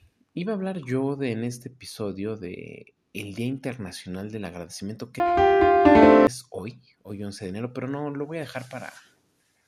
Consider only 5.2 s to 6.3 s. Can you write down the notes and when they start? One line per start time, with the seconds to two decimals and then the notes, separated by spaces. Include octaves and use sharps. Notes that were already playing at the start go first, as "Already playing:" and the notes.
Already playing: F4
5.37 G4
5.61 F4
5.85 D4
5.95 A3
6.02 C4